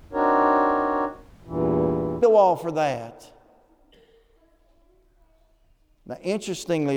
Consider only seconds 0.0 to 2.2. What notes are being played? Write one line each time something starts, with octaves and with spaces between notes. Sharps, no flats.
C4 D4 D#4 F#4 A#4 C#5
E2 G2 A#2 E3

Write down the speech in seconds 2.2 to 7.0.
to offer that? Now, interestingly